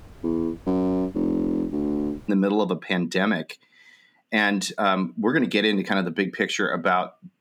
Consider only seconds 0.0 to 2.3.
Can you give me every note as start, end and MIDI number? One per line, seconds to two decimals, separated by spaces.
0.24 0.50 40
0.67 1.06 42
1.15 1.66 29
1.72 2.14 38